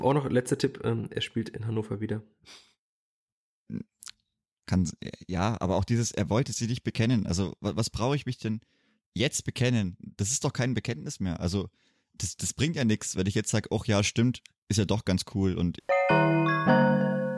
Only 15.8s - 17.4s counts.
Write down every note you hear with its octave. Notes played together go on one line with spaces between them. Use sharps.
C#5 F#5 D#6 C7
D#3 E4 E5 A#5 F#6 D#7
C#6 G#6
D3 G3 A#3 C5 A#5 F#6
C5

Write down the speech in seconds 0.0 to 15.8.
auch noch, letzter Tipp, ähm, er spielt in Hannover wieder. Kann, ja, aber auch dieses, er wollte sie nicht bekennen. Also, was, was brauche ich mich denn jetzt bekennen? Das ist doch kein Bekenntnis mehr. Also, das, das bringt ja nichts, wenn ich jetzt sage, ach ja, stimmt, ist ja doch ganz cool und